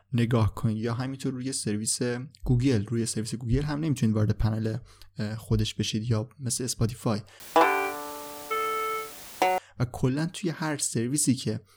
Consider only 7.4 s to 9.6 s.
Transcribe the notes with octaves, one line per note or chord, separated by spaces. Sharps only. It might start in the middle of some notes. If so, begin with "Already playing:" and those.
E3
D3 G4
A4
F#3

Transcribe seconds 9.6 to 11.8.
و کلا توی هر سرویسی که